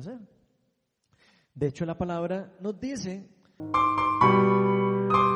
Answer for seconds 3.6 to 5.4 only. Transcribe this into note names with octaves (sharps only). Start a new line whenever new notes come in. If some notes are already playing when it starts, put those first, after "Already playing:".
Already playing: G#2 D#3
C6 D6
C6 D6
B2 G3 B5 C#6
D#6
C6 D6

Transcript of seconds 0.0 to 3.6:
hacer. De hecho, la palabra nos dice